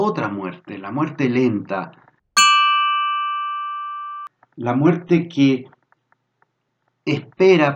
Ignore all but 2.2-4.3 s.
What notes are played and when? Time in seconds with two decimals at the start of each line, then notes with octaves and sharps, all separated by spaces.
2.37 D6 G6 D7 E7 F#7